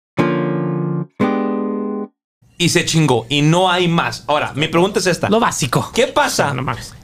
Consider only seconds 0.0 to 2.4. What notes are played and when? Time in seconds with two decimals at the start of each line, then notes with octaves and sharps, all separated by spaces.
0.19 D3 F3 A#3 C#4 F4
1.21 G#3 B3 D4 G4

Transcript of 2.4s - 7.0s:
Y se chingó. Y no hay más. Ahora, mi pregunta es esta. Lo básico. ¿Qué pasa? No mames.